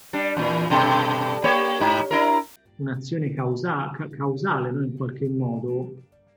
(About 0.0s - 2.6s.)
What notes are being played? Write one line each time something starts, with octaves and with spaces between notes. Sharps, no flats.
G3 D4
E2 A#2 E3
G2 B2 A4
A#3 G4 C#5
G#2 D#4
D4 E4 A#4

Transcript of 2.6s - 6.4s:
un'azione causa, causale, no, in qualche modo,